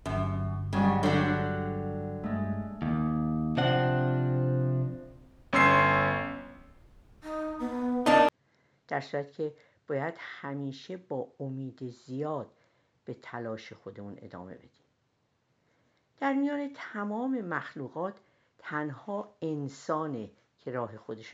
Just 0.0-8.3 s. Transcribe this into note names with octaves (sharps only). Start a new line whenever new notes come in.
G1 F#2
G#2 C#3 F#3 G3
D3 F#3 D4 C#5 G5
G2 G#3 A3
D#2
C3 F3 C4 D4 F#5
G1 C#4 C6 E6 C7
D#4
B3
A#3 D4 D#4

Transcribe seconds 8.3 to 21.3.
در صورت که باید همیشه با امید زیاد به تلاش خودمون ادامه بدیم. در میان تمام مخلوقات تنها انسانه که راه خودش